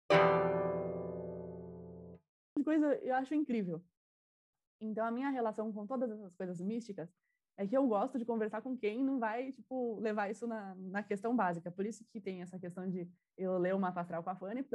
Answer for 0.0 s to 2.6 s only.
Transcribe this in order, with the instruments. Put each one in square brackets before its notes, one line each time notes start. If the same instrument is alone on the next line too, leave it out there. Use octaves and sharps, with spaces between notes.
[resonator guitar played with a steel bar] F2 B2 E3 G4 D5